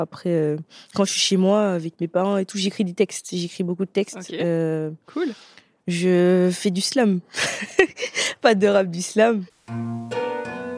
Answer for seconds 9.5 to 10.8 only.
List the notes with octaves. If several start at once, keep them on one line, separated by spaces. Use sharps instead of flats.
A#2
B3 D4 A#4
F#2 B3